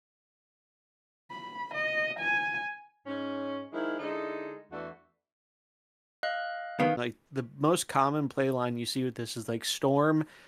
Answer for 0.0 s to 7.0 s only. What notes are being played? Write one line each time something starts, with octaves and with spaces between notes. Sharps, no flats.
B5
D#5
G#5
G#2 C#4
D#3 F3 G#3 E4
D3 G#3 D#4 E4 A4
E2 E3 A3 D4 F#4
D#5 F5 F#6
D#3 B3 F5